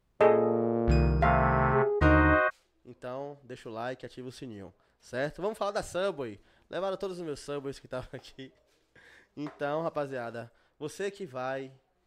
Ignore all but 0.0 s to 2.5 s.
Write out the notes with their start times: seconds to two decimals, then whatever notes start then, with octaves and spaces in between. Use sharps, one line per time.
0.21 A#2 G#4 A4 D#5
0.88 C2 D#3 D#7
1.22 C3 A3 F5
1.73 G#4
2.01 D#2 D3 D#4 F#4 A#4 C5 D#5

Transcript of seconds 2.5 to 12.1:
Então, deixa o like, ativa o sininho. Certo? Vamos falar da Subway. Levaram todos os meus Subways que estavam aqui. Então, rapaziada, você que vai